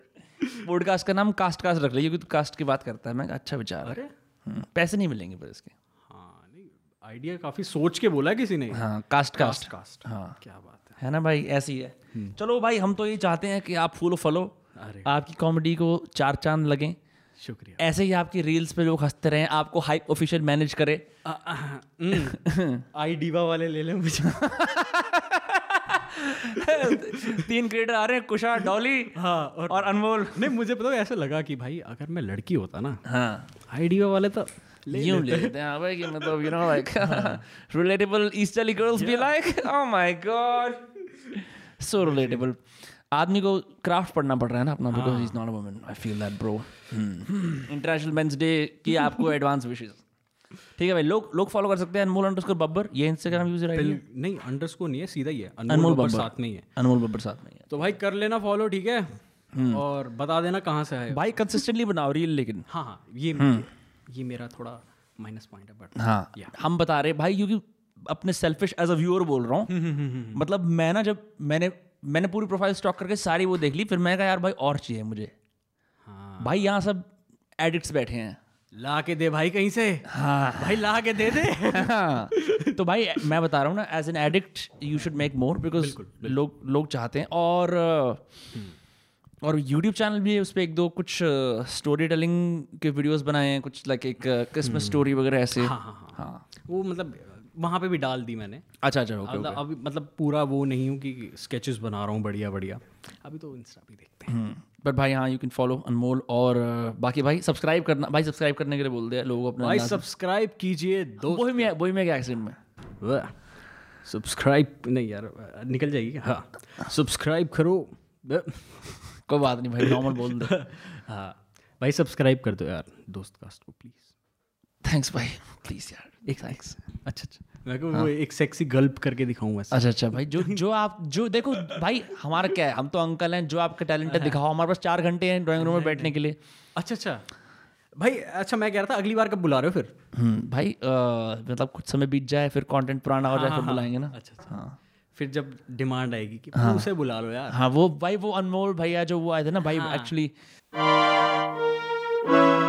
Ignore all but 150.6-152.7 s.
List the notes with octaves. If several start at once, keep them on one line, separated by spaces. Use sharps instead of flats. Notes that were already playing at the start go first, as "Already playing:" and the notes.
D#3 D5 F5 G5 B5 C6
A#4
E3 C#4 B4 C#5 E5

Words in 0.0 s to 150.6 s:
पॉडकास्ट का नाम कास्ट कास्ट रख लीजिए क्योंकि कास्ट की बात करता है मैं अच्छा विचार है। पैसे नहीं मिलेंगे पर इसके। हाँ नहीं आइडिया काफ़ी सोच के बोला किसी ने। हाँ कास्ट कास्ट कास्ट हाँ। क्या बात है। है ना भाई? ऐसी है। चलो भाई हम तो ये चाहते हैं कि आप फॉलो फलो। अरे। आपकी कॉमेडी को चार चाँद लगें। शुक्रिया। ऐसे ही आपकी रील्स पे लोग हँसते रहे आपको हाइप ऑफिशियल मैनेज करे। आई डीवा वाले ले लें मुझे। तीन क्रिएटर आ रहे हैं कुशा डॉली हाँ और और अनमोल। नहीं मुझे पता ऐसा लगा कि भाई अगर मैं लड़की होता ना हाँ। आई वाले तो यूँ ले लेते हैं हाँ भाई कि मतलब you know like relatable easterly girls be like oh my God so relatable आदमी को क्राफ्ट पढ़ना पड़ रहा है ना अपना because is not a woman I feel that bro international men's day की आपको एडवांस विशेष ठीक है भाई लोग लोग फॉलो कर सकते हैं अनमोल अंडरस्कोर बब्बर। ये इंस्टाग्राम यूज़र है। नहीं अंडरस्कोर नहीं है सीधा ही है। अनमोल बब्बर साथ में ही है। अनमोल बब्बर साथ में ही है। तो भाई कर लेना फॉलो ठीक है? और बता देना कहाँ से है। भाई कंसिस्टेंटली बनाओ रील लेकिन। हाँ हाँ ये ये मेरा थोड़ा माइनस पॉइंट है बट हाँ हम बता रहे भाई क्योंकि अपने सेल्फिश एज अ व्यूअर बोल रहा हूँ। मतलब मैं ना जब मैंने मैंने पूरी प्रोफ़ाइल स्टॉक करके सारी वो देख ली फिर मैं कहा यार भाई और चाहिए मुझे। हाँ। भाई यहाँ सब एडिक्ट्स बैठे हैं। ला के दे भाई कहीं से। हाँ। भाई ला के दे दे। हाँ। तो भाई मैं बता रहा हूँ ना as an addict you should make more because लोग लोग चाहते हैं। और uh, और यूट्यूब चैनल भी है उस पर एक दो कुछ स्टोरी टेलिंग के वीडियोस बनाए हैं कुछ लाइक एक क्रिसमस स्टोरी वगैरह ऐसे। हाँ हाँ हाँ। हाँ। वो मतलब वहाँ पे भी डाल दी मैंने। अच्छा अच्छा ओके मतलब अभी मतलब पूरा वो नहीं हूँ कि स्केचेस बना रहा हूँ बढ़िया बढ़िया। अभी तो इंस्टा भी देखते हैं। बट भाई हाँ यू कैन फॉलो अनमोल और बाकी भाई सब्सक्राइब करना भाई सब्सक्राइब करने के लिए बोल दिया लोगों को अपना भाई सब्सक्राइब कीजिए दो वही में वही में क्या एक्सीडेंट में? सब्सक्राइब नहीं यार निकल जाएगी हाँ। सब्सक्राइब करो। कोई बात नहीं भाई नॉर्मल बोल दे। हाँ। भाई सब्सक्राइब कर दो यार दोस्त कास्ट को प्लीज़ थैंक्स भाई प्लीज़ यार एक थैंक्स अच्छा अच्छा। मैं को वो एक सेक्सी गल्प करके अच्छा अच्छा भाई जो जो आप जो देखो भाई हमारा क्या है हम तो अंकल हैं जो आपका टैलेंट है। दिखाओ हमारे पास चार घंटे हैं ड्राइंग रूम में बैठने के लिए। अच्छा अच्छा। भाई अच्छा मैं कह रहा था अगली बार कब बुला रहे हो फिर? हम्म, भाई मतलब कुछ समय बीत जाए फिर कंटेंट पुराना हो जाए फिर बुलाएँगे ना। अच्छा अच्छा। हाँ। फिर जब डिमांड आएगी कि उसे बुला लो यार। हाँ वो भाई वो अनमोल भैया जो वो आए थे ना भाई एक्चुअली